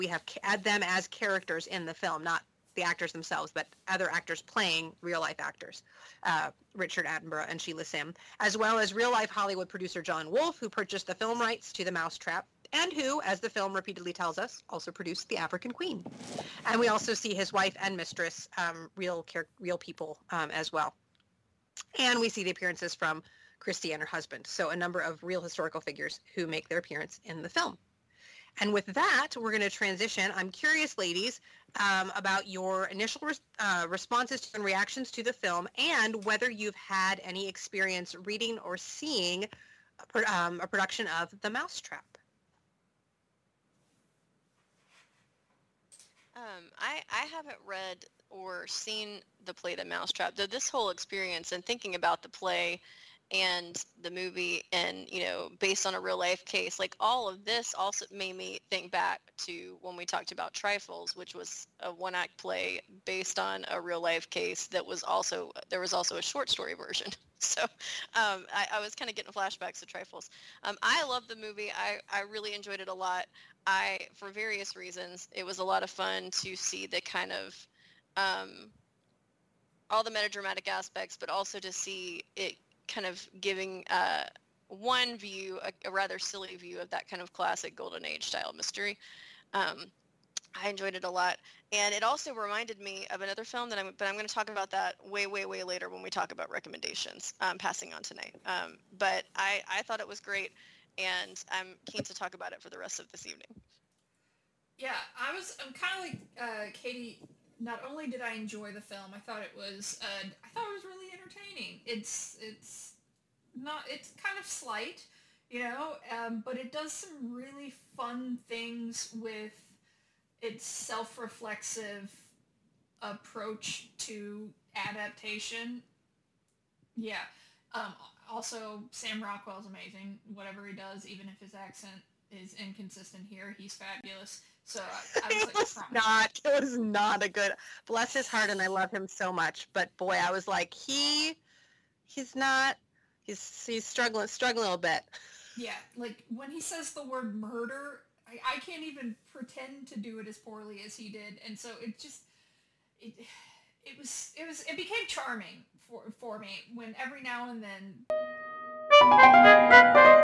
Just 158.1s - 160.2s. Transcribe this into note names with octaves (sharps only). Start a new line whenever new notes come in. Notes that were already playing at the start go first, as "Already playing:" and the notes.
Already playing: D#5
D5
B5
G#5
C5
G5
F5
G#4 D#5
B4 F5
C5 D5
D#5